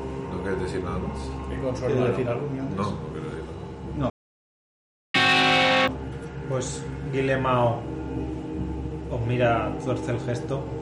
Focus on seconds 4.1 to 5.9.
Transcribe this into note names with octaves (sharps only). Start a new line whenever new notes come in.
C4 F#4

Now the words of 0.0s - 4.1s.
¿No quieres decir nada más? Y con su ¿Quiere hermano. decir algo? No, no quiero decir nada.